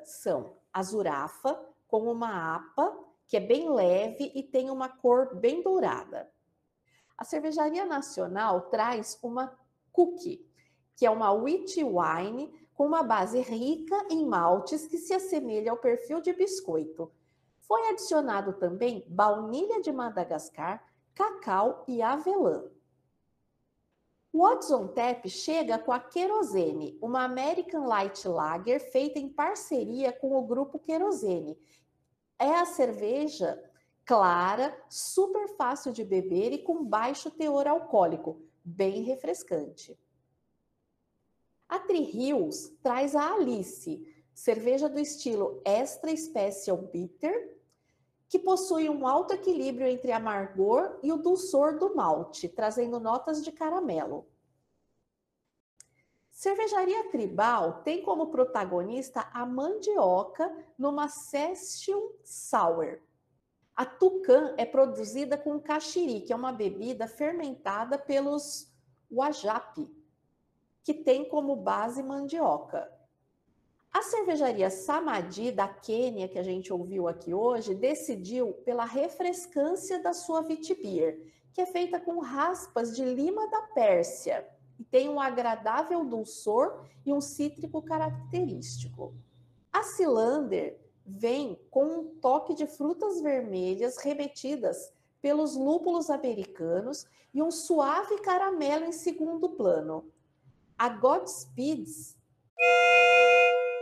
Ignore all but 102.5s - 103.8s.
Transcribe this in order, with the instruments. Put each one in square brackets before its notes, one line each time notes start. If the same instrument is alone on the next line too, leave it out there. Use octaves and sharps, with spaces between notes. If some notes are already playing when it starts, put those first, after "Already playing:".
[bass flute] B4 [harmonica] F5 [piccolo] D#7